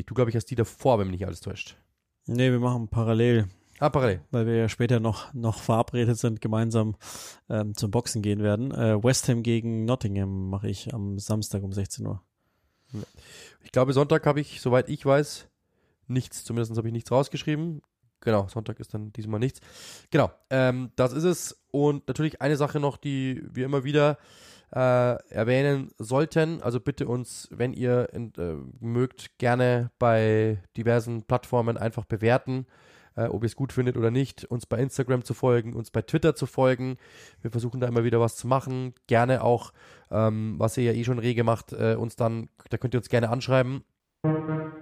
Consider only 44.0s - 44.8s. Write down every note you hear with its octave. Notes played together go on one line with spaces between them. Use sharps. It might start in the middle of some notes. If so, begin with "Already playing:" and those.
D#3
D#3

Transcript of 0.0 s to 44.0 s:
Du, glaube ich, hast die davor, wenn mich nicht alles täuscht. Nee, wir machen parallel, Ah, parallel. weil wir ja später noch, noch verabredet sind, gemeinsam ähm, zum Boxen gehen werden. Äh, West Ham gegen Nottingham mache ich am Samstag um 16 Uhr. Ich glaube, Sonntag habe ich, soweit ich weiß, nichts, zumindest habe ich nichts rausgeschrieben. Genau, Sonntag ist dann diesmal nichts. Genau, ähm, das ist es. Und natürlich eine Sache noch, die wir immer wieder äh, erwähnen sollten. Also bitte uns, wenn ihr in, äh, mögt, gerne bei diversen Plattformen einfach bewerten, äh, ob ihr es gut findet oder nicht. Uns bei Instagram zu folgen, uns bei Twitter zu folgen. Wir versuchen da immer wieder was zu machen. Gerne auch, ähm, was ihr ja eh schon rege macht, äh, uns dann, da könnt ihr uns gerne anschreiben.